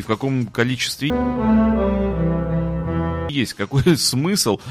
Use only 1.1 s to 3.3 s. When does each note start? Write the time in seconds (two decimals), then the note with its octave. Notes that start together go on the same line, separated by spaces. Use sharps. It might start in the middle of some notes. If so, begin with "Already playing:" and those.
Already playing: D2 C3 B3
1.38 C2 C3 A3
1.75 G3
2.11 E3
2.47 E3
2.83 E2 C3 E3